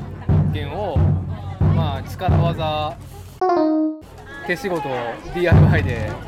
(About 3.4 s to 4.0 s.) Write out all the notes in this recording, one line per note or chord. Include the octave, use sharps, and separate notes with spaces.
F#4
F4
D#4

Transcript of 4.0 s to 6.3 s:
手仕事 DIY で